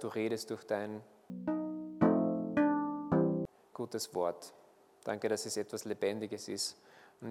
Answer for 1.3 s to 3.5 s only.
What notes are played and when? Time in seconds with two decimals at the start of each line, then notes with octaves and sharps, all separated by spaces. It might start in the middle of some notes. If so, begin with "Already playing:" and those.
Already playing: F#3 B3
1.48 D#4
2.01 F3 A3 C4 D#4
2.57 D4
3.12 E3 G3 C4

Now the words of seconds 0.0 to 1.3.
du redest durch dein